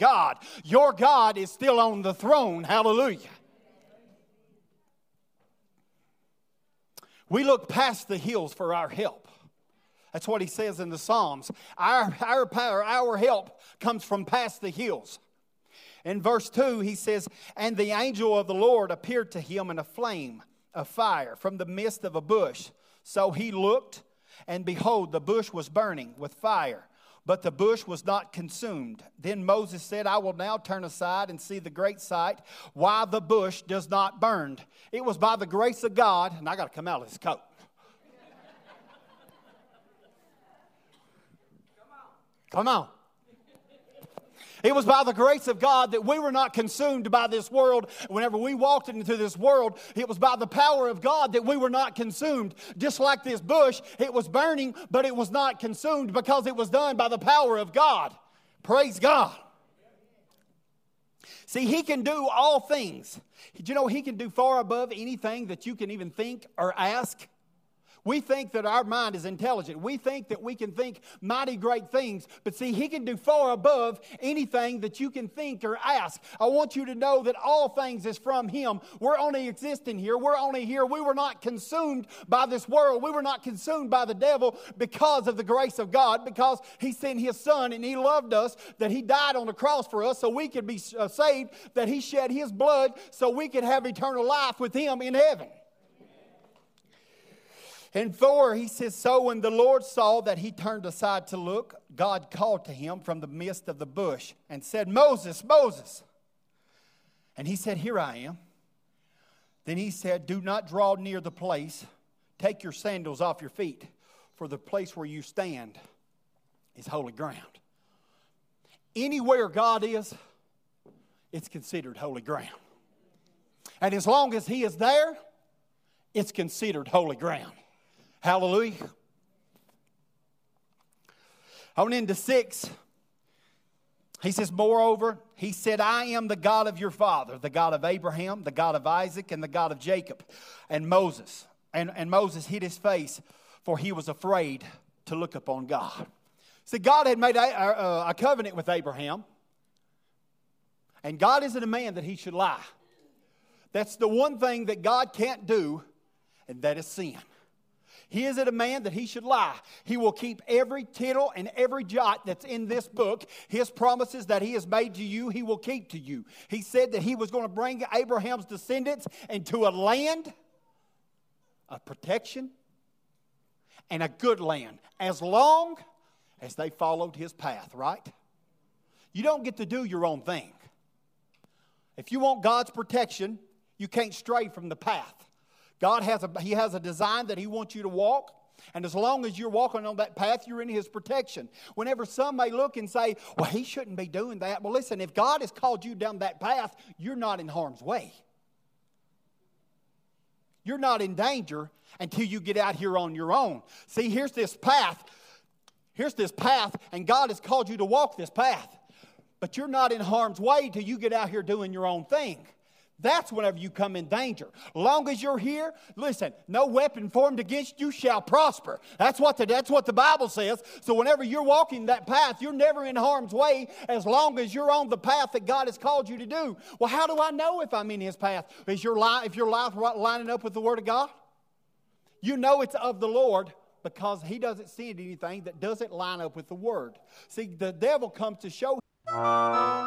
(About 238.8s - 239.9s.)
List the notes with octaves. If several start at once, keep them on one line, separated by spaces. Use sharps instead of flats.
A#2 E5
D6
B3 E6